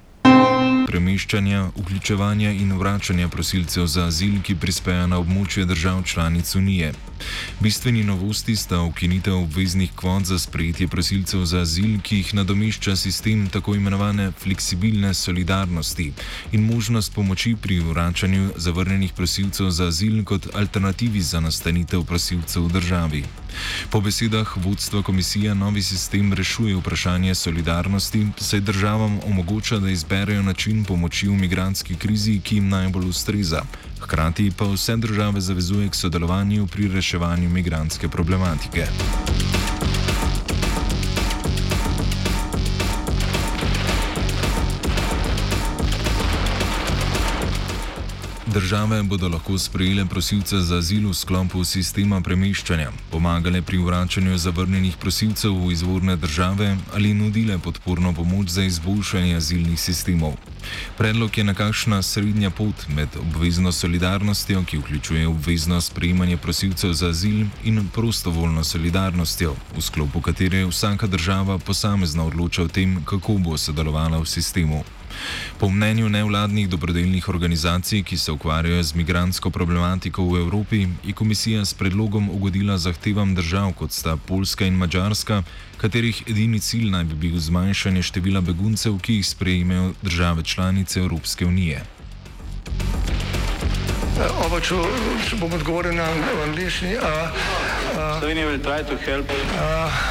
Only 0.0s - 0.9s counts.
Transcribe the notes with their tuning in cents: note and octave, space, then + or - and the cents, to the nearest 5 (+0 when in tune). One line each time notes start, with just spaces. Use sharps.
C4 -15